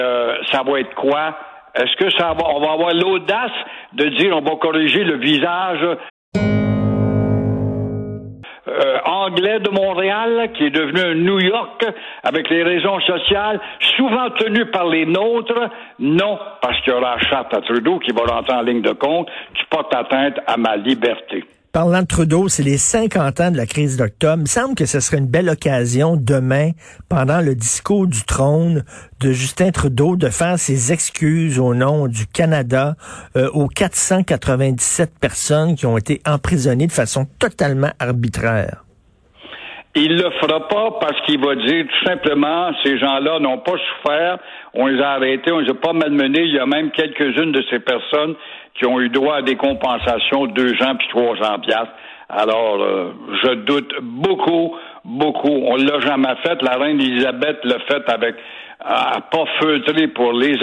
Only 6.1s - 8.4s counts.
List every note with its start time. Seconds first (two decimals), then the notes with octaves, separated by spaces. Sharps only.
6.35 G#1 A2 G#3